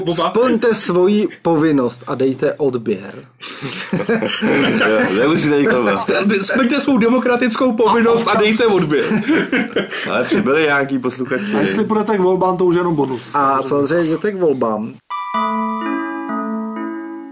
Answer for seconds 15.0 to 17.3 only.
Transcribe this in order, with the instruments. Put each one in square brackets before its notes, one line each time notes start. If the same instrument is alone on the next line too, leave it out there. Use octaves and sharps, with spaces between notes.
[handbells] B5 D6
A3 B5 D6
C#4 E4
A3
C#4 E4